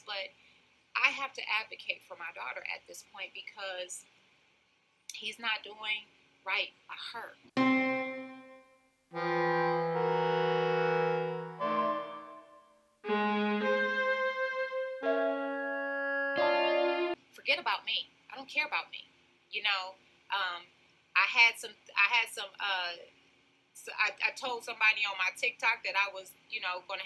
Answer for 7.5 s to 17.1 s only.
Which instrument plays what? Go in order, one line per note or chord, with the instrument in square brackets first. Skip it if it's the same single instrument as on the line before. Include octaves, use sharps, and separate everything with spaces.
[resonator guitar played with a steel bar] C4
[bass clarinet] E3 [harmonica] F3 G5
[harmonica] F#4 A#4
[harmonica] D#3 D5 C6 [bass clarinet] A3
[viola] G#3
C5
[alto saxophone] C#4 [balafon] A#4 E5
[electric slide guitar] F4 [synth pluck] D5 D#5 A5